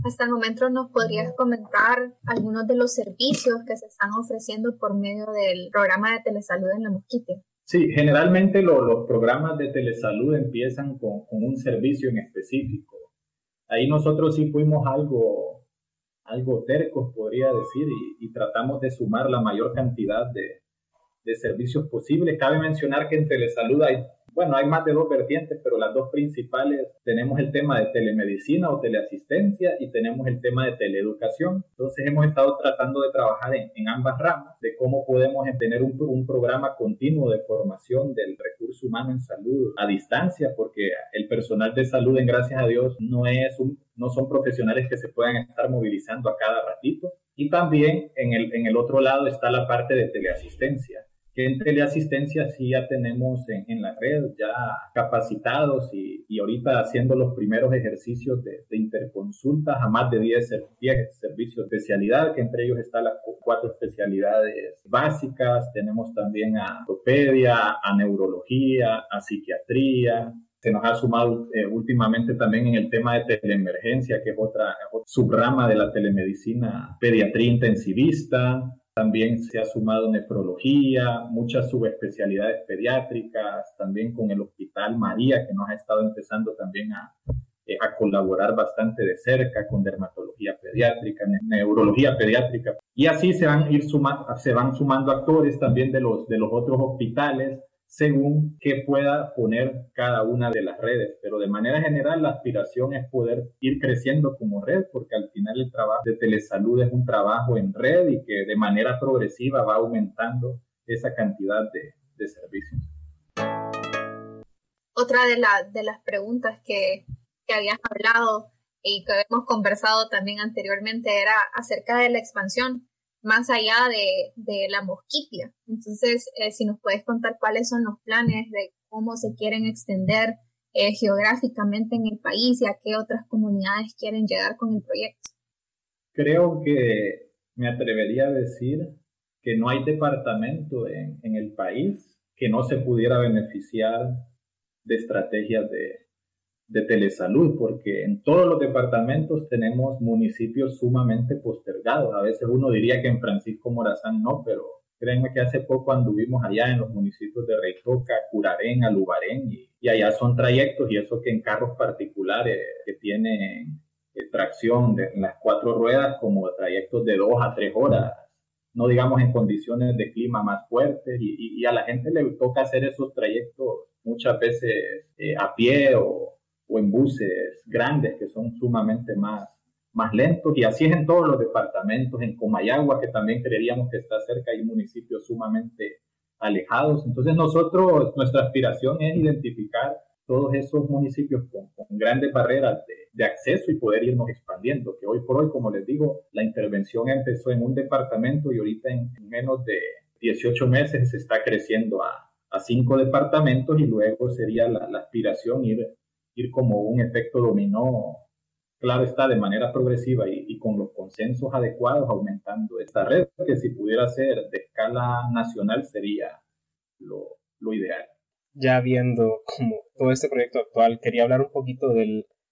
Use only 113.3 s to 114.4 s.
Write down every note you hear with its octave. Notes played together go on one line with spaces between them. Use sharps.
A2 E3 A3 C#4 D5 E5
D#5
E5
C#5 D#5